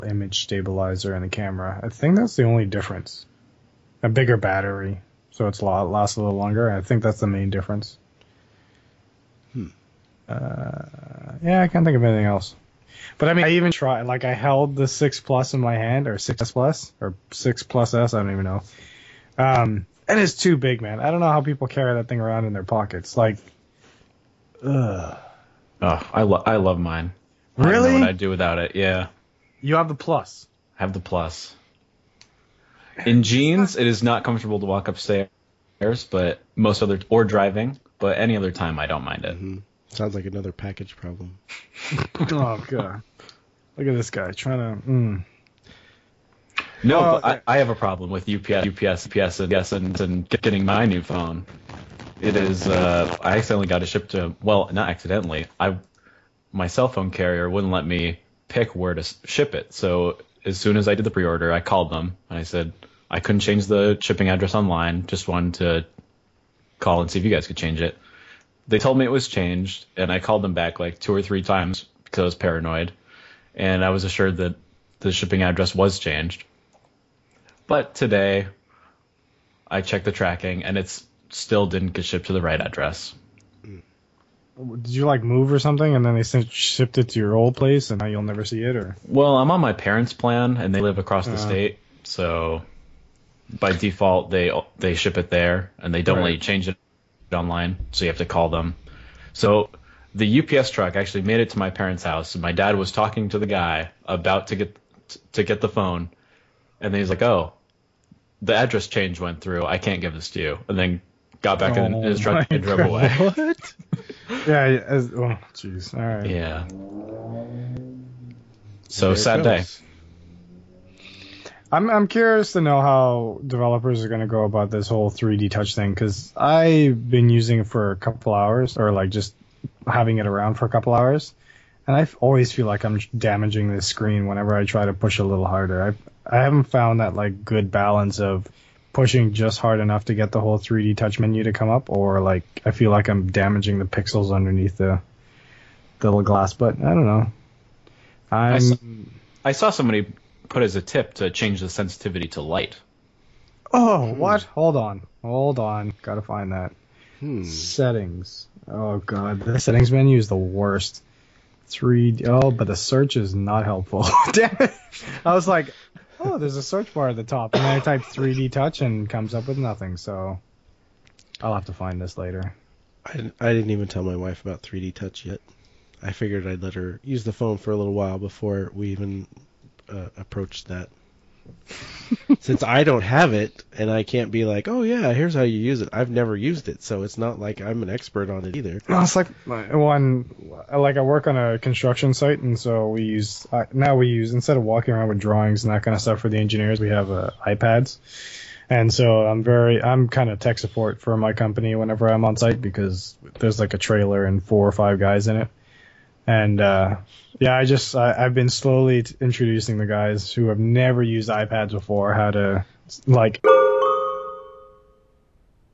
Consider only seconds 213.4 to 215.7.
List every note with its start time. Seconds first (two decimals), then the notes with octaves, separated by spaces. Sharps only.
213.44 G#4 A4 C5 A#5 D6
213.82 C#6 D#6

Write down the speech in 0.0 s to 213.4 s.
image stabilizer in the camera. I think that's the only difference. A bigger battery, so it's lot lasts a little longer. I think that's the main difference. Hmm. Uh, yeah, I can't think of anything else. But I mean, I even tried. Like, I held the six plus in my hand, or 6S plus, or six plus S. I don't even know. Um, and it's too big, man. I don't know how people carry that thing around in their pockets. Like, ugh. Oh, I lo- I love mine. I Really? know what I'd do without it. Yeah, You have the plus. I have the plus. In jeans, it is not comfortable to walk upstairs, but most other or driving. but any other time I don't mind it. hmm Sounds like another package problem. oh god. Look at this guy trying to. Mm. No, Oh, but I, I have a problem with UPS, UPS, UPS, and yes, and, and getting my new phone. It is. Uh, I accidentally got it shipped to. Well, not accidentally. I my cell phone carrier wouldn't let me pick where to ship it. So as soon as I did the pre-order, I called them and I said I couldn't change the shipping address online. Just wanted to call and see if you guys could change it. They told me it was changed, and I called them back like two or three times because I was paranoid, and I was assured that the shipping address was changed. But today, I checked the tracking, and it's still didn't get shipped to the right address. Did you like move or something, and then they sent, shipped it to your old place, and now you'll never see it, or? Well, I'm on my parents' plan, and they live across the Uh. state, so by default they they ship it there, and they don't let you change it online, so you have to call them. So the UPS truck actually made it to my parents' house, and my dad was talking to the guy about to get to get the phone, and then he's like, "Oh, the address change went through. I can't give this to you," and then got back in Oh his truck my and drove away. What? Yeah. As, oh, jeez. All right. Yeah. So sad day. I'm I'm curious to know how developers are going to go about this whole 3D touch thing because I've been using it for a couple hours or like just having it around for a couple hours, and I always feel like I'm damaging the screen whenever I try to push a little harder. I I haven't found that like good balance of pushing just hard enough to get the whole 3D touch menu to come up, or like I feel like I'm damaging the pixels underneath the the little glass. But I don't know. I'm saw- I saw somebody put as a tip to change the sensitivity to light. Oh, what? Hold on. Hold on. Gotta find that. Hmm. Settings. Oh god, the settings menu is the worst. 3D. Oh, but the search is not helpful. Damn it. I was like, oh, there's a search bar at the top, and I type 3D touch and comes up with nothing, so I'll have to find this later. I, I didn't even tell my wife about 3D Touch yet. I figured I'd let her use the phone for a little while before we even uh, approached that. Since I don't have it, and I can't be like, oh yeah, here's how you use it. I've never used it, so it's not like I'm an expert on it either. No, it's like one like I work on a construction site, and so we use uh, now we use instead of walking around with drawings and that kind of stuff for the engineers, we have uh, iPads. And so I'm very I'm kind of tech support for my company whenever I'm on site because there's like a trailer and four or five guys in it. And uh, yeah, I just I, I've been slowly t- introducing the guys who have never used iPads before how to like